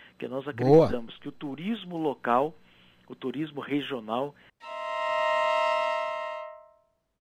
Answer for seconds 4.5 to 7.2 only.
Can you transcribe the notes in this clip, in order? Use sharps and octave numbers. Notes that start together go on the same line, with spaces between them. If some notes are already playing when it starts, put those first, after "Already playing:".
D#5 E5 A#5 C6